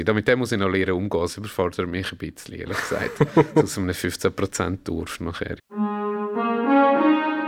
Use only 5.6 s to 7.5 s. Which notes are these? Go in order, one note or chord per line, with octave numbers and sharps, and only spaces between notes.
G#3
A#3
C#4
D#4